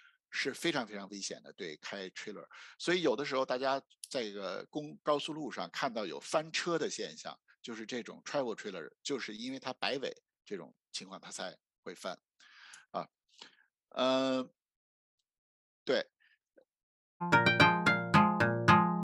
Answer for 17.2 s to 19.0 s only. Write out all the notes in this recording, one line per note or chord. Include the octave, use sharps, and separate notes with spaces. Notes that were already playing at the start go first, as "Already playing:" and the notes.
Already playing: F3
A#2 A#4
G5
F3 G#3 G5
A#2 F5
F3 G#3
A#2
F3 G#3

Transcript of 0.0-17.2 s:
是非常非常危险的，对开 trailer，所以有的时候大家在这个公高速路上看到有翻车的现象，就是这种 travel trailer，就是因为它摆尾 这种情况，它才会翻，啊，嗯，对，